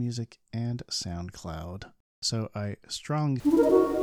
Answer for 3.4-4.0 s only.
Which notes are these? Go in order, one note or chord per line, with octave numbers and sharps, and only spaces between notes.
D4
E4
A#4
D#5
F#4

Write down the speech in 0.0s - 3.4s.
Music, and SoundCloud. So I strongly